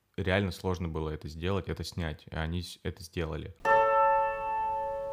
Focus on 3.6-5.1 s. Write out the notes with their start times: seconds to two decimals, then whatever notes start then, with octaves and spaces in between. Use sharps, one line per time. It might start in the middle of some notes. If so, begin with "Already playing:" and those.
3.65 A4 C#5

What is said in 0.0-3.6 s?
реально сложно было это сделать, это снять, и они это сделали.